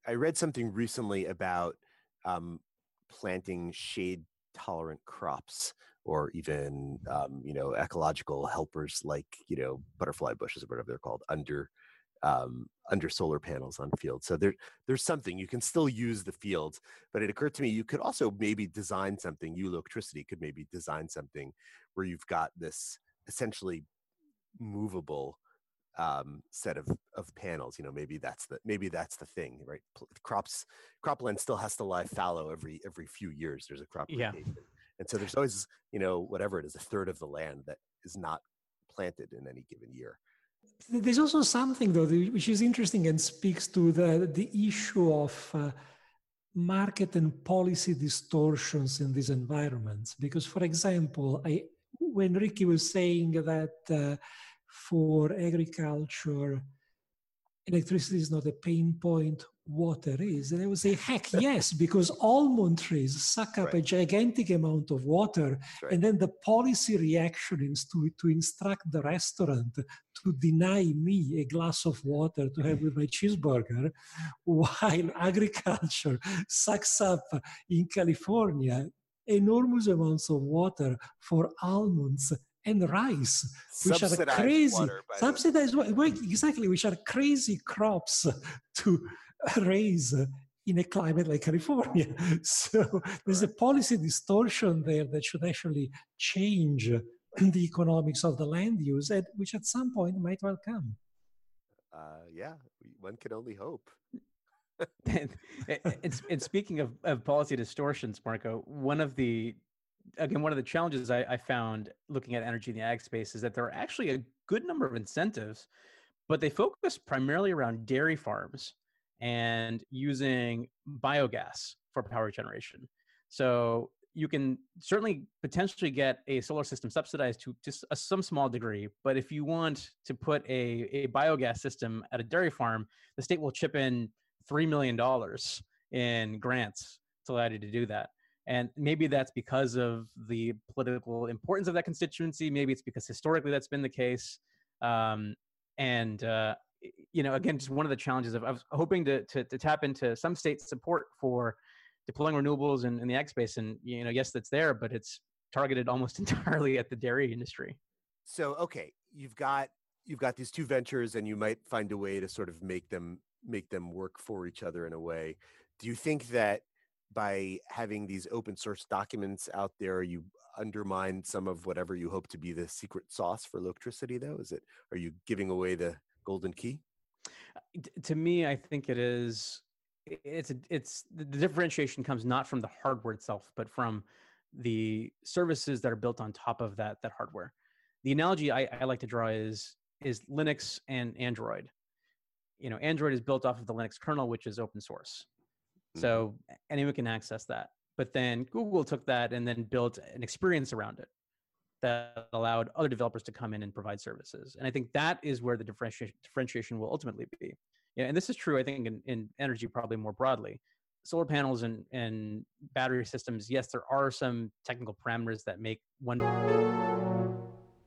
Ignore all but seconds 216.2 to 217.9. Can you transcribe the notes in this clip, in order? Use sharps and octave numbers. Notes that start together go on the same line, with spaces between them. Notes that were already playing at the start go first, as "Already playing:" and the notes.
Already playing: A#2 F#3 G#4
A4